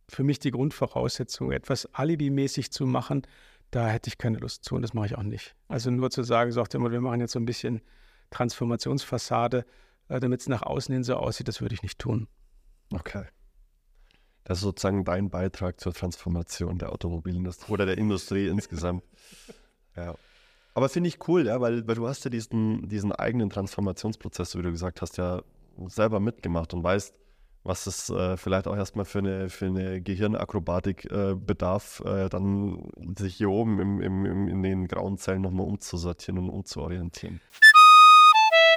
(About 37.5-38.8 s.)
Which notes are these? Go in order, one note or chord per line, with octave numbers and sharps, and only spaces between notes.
A6
D#6
A5
E5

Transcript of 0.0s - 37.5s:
für mich die Grundvoraussetzung, etwas alibimäßig zu machen, da hätte ich keine Lust zu und das mache ich auch nicht. Also nur zu sagen, sagt immer, wir machen jetzt so ein bisschen Transformationsfassade, äh, damit es nach außen hin so aussieht, das würde ich nicht tun. Okay. Das ist sozusagen dein Beitrag zur Transformation der Automobilindustrie oder der Industrie insgesamt. Ja. Aber finde ich cool, ja, weil, weil du hast ja diesen, diesen eigenen Transformationsprozess, wie du gesagt hast, ja selber mitgemacht und weißt, was es äh, vielleicht auch erstmal für eine, für eine Gehirnakrobatik äh, bedarf, äh, dann sich hier oben im, im, im, in den grauen Zellen nochmal umzusortieren und umzuorientieren.